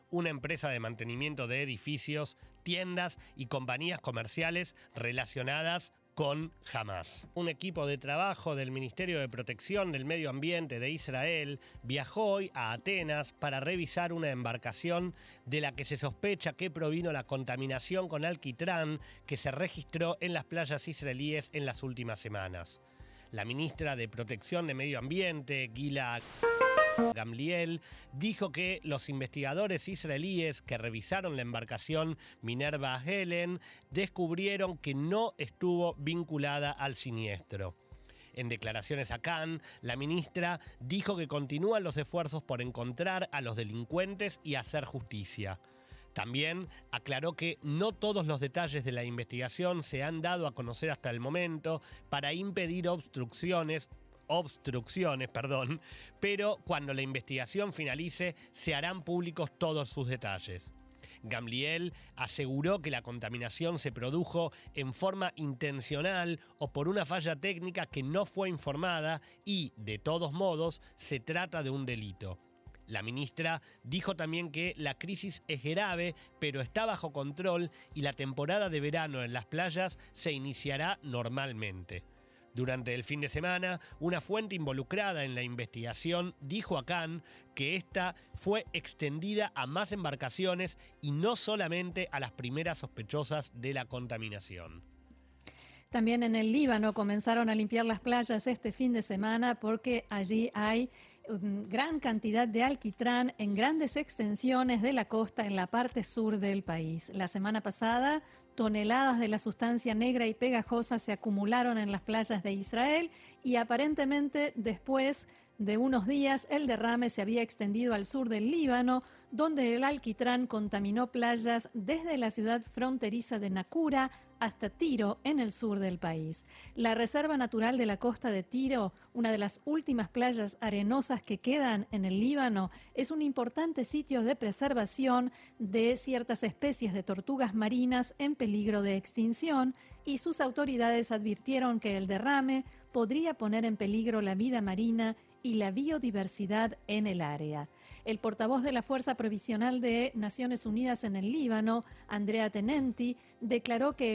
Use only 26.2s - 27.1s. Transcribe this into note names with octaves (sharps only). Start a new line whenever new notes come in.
A#4
C5
D#5
A#3